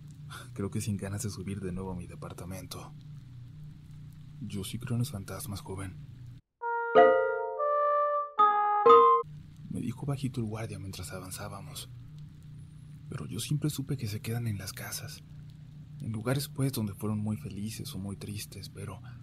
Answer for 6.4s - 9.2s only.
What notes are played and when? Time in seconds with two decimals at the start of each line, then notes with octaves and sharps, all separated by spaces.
6.63 A#4
6.95 A4 C5 F5
7.59 D5
8.39 G#4 D#6
8.86 A#4 C6 D#6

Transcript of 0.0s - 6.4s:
creo que sin ganas de subir de nuevo a mi departamento. Yo sí creo en los fantasmas, joven,